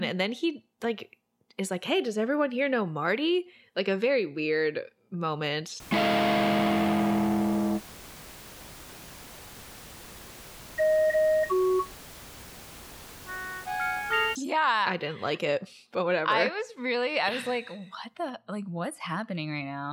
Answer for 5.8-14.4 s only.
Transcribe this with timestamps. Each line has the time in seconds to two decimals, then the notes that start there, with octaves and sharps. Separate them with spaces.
5.92 G#3 E4 A4 D#5 F5
10.78 D#5
11.13 D#5
11.51 F#4
13.27 F#4
13.67 F#5 G#5
13.80 F6 C#7
14.11 G#4 A4 F6 A#6 F7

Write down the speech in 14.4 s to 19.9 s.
Yeah. I didn't like it, but whatever. I was really, I was like, what the, like, what's happening right now?